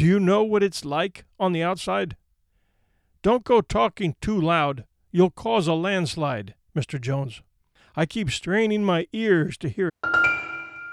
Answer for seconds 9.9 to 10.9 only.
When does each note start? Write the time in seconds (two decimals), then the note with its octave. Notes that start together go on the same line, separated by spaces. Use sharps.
10.04 F6
10.14 F6
10.24 D7